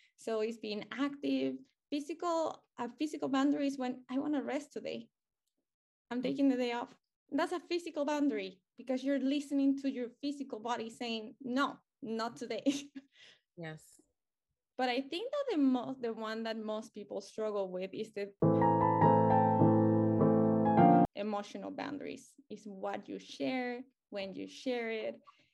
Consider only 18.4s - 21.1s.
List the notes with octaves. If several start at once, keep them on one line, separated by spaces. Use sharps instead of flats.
A2 E3 A3 C4
G#5 A#5
A5 B5
A2 E3 A3 C4 G#5 A#5
G5 A5
A2 E3 A3 C4
A2 E3 A3 C4
G#5
D3 F3 A#3 C#4 F5 G5